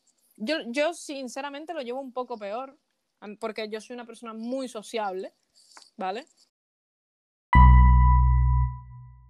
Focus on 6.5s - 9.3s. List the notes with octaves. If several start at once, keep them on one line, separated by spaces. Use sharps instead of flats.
B1 B5